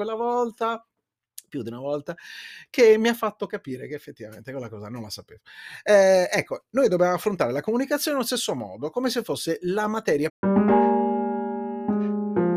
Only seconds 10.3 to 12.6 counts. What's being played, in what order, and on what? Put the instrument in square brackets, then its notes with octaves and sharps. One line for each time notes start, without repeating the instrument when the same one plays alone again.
[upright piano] G3
G#3
[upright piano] A#3 [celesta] G4 D5 G#5
[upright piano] G#3
F3